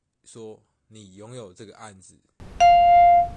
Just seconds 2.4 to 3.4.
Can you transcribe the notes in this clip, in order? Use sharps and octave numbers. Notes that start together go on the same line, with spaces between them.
F5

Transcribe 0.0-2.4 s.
说你拥有这个案子，